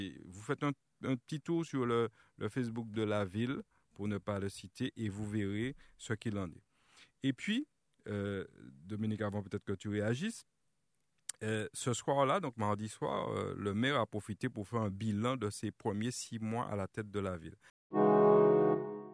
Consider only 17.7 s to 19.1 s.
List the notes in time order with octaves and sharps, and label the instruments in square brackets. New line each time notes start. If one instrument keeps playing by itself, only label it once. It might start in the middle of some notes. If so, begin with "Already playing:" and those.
[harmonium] C#3 E3 G#3 D#4 F#4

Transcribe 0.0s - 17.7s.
vous faites un, petit tour sur le Facebook de la ville, pour ne pas le citer, et vous verrez ce qu'il en est. Et puis, euh, Dominique, avant peut-être que tu réagisses, euh, ce soir-là, donc mardi soir, euh, le maire a profité pour faire un bilan de ses premiers six mois à la tête de la ville.